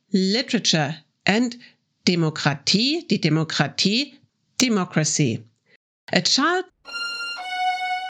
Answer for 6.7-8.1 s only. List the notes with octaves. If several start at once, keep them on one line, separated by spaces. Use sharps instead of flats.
F6
F#5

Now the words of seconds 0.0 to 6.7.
literature and Demokratie, die Demokratie democracy. A child